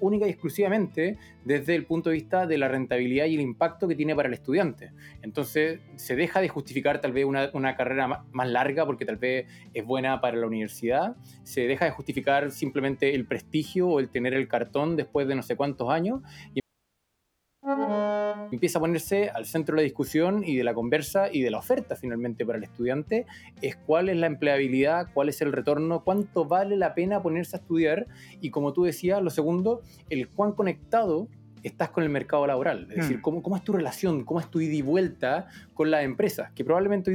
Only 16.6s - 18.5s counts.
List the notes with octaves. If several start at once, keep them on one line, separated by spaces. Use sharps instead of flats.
C#4
A3
G#3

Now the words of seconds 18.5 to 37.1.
empieza a ponerse al centro de la discusión y de la conversa y de la oferta finalmente para el estudiante, es cuál es la empleabilidad, cuál es el retorno, cuánto vale la pena ponerse a estudiar. Y como tú decías, lo segundo, el cuán conectado estás con el mercado laboral. Es decir, mm. cómo, cómo, es tu relación, cómo es tu ida y vuelta con las empresas, que probablemente hoy